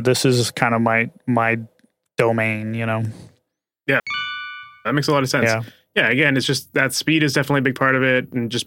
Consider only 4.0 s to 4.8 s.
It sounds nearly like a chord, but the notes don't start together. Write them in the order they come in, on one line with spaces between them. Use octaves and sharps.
C#7 D6 F#6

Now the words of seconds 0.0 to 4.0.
this is kind of my my domain, you know. Yeah,